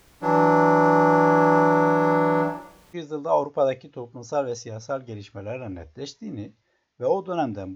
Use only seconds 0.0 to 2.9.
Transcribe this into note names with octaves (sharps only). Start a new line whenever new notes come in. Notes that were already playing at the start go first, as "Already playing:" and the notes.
E3 F#3 D4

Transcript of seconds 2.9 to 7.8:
yüzyılda Avrupa'daki toplumsal ve siyasal gelişmelerle netleştiğini ve o dönemden